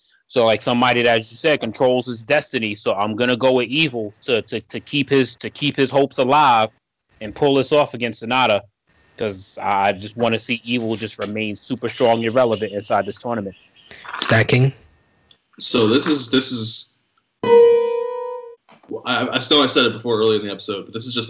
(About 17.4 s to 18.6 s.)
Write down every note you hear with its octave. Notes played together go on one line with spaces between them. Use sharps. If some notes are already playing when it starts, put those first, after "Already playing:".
A#4 B4